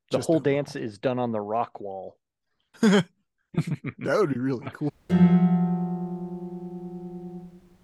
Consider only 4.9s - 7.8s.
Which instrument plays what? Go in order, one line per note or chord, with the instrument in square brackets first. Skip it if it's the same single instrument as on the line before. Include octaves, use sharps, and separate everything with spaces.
[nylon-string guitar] F3 F#3 F4 G4 E5 F#5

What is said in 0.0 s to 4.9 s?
the Just whole dance is done on the rock wall. That would be really cool.